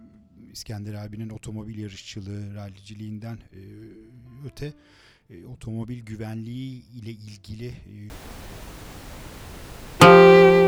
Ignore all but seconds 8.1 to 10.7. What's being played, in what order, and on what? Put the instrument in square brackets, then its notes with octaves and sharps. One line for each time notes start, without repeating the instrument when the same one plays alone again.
[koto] F3 [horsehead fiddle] G4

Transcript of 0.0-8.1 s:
İskender abinin otomobil yarışçılığı, ralliciliğinden e, öte e, otomobil güvenliği ile ilgili e,